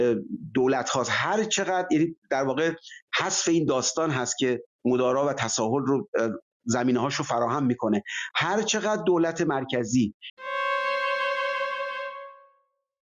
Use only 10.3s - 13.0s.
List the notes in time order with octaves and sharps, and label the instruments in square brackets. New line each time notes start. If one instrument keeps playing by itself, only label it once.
[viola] C5 C#5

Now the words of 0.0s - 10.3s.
دولت هاست هر چقدر یعنی در واقع حذف این داستان هست که مدارا و تساهل رو زمینه رو فراهم می‌کنه. هر چقدر دولت مرکزی